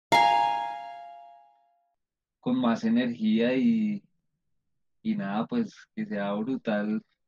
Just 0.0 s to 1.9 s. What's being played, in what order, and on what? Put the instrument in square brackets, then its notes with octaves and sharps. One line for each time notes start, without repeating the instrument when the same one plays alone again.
[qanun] F5 G#5 [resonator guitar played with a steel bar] A#5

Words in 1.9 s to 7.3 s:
con más energía y, y nada, pues que sea brutal,